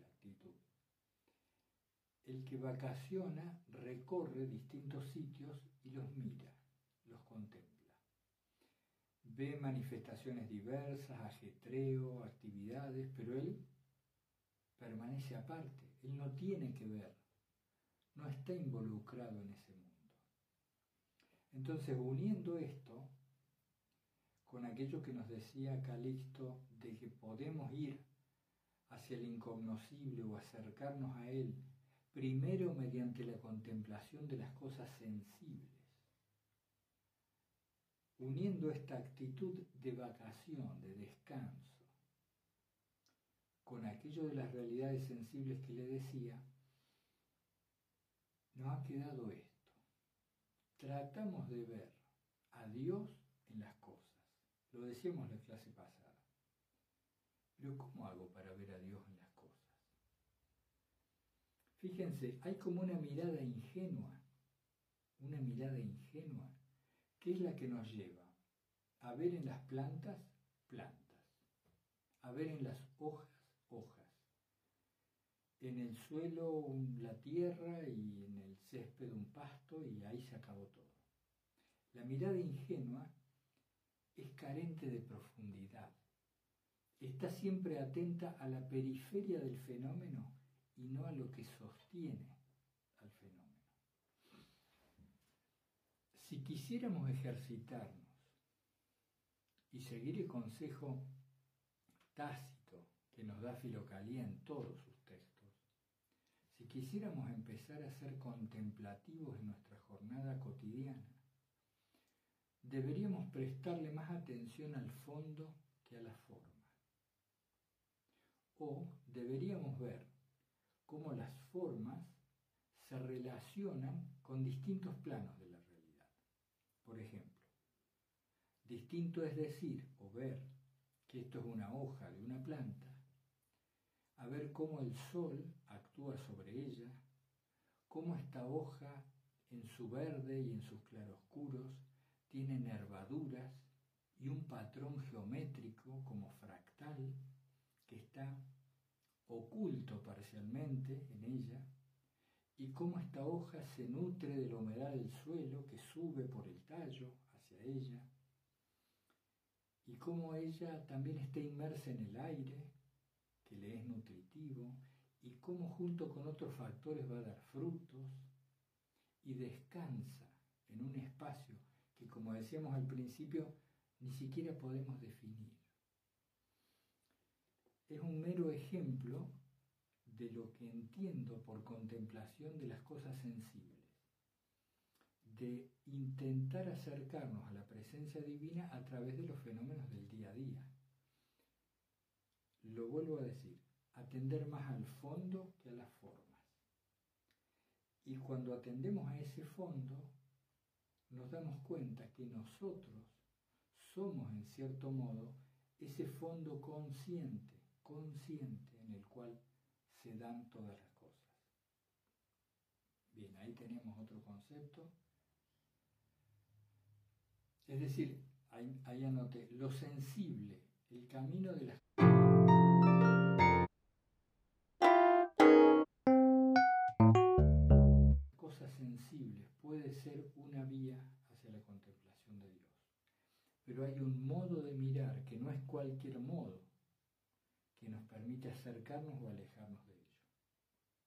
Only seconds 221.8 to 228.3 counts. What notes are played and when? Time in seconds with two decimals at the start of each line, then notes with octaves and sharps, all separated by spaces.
221.98 A2 C3 F3 C#4 E4 G4
222.48 A#5
222.82 D5 E6
223.01 A#4 F6
223.38 F2 A#5 A6 C7 C#7
224.82 E4 F4 G4
225.40 B2 D#3 C#4 D#4 G#4 A#4
226.07 C4
226.56 F#5
227.00 A2
227.15 F#4
227.38 D2
227.70 C#2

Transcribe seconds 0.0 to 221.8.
la actitud? El que vacaciona recorre distintos sitios y los mira, los contempla ve manifestaciones diversas, ajetreo, actividades, pero él permanece aparte, él no tiene que ver, no está involucrado en ese mundo. Entonces, uniendo esto con aquello que nos decía Calixto de que podemos ir hacia el incognoscible o acercarnos a él, primero mediante la contemplación de las cosas sensibles uniendo esta actitud de vacación, de descanso, con aquello de las realidades sensibles que le decía, nos ha quedado esto. Tratamos de ver a Dios en las cosas. Lo decíamos en la clase pasada. Pero ¿cómo hago para ver a Dios en las? Fíjense, hay como una mirada ingenua, una mirada ingenua ¿Qué es la que nos lleva? A ver en las plantas, plantas. A ver en las hojas, hojas. En el suelo la tierra y en el césped un pasto y ahí se acabó todo. La mirada ingenua es carente de profundidad. Está siempre atenta a la periferia del fenómeno y no a lo que sostiene al fenómeno. Si quisiéramos ejercitarnos y seguir el consejo tácito que nos da Filocalía en todos sus textos, si quisiéramos empezar a ser contemplativos en nuestra jornada cotidiana, deberíamos prestarle más atención al fondo que a la forma. O deberíamos ver cómo las formas se relacionan con distintos planos de la por ejemplo. Distinto es decir o ver que esto es una hoja de una planta, a ver cómo el sol actúa sobre ella, cómo esta hoja en su verde y en sus claroscuros tiene nervaduras y un patrón geométrico como fractal que está oculto parcialmente en ella, y cómo esta hoja se nutre de la humedad del suelo que sube por el tallo hacia ella, y cómo ella también está inmersa en el aire, que le es nutritivo, y cómo junto con otros factores va a dar frutos, y descansa en un espacio que, como decíamos al principio, ni siquiera podemos definir. Es un mero ejemplo de lo que entiendo por contemplación de las cosas sensibles, de intentar acercarnos a la presencia divina a través de los fenómenos del día a día. Lo vuelvo a decir, atender más al fondo que a las formas. Y cuando atendemos a ese fondo, nos damos cuenta que nosotros somos en cierto modo ese fondo consciente, consciente en el cual se dan todas las cosas. Bien, ahí tenemos otro concepto. Es decir, ahí, ahí anoté, lo sensible, el camino de las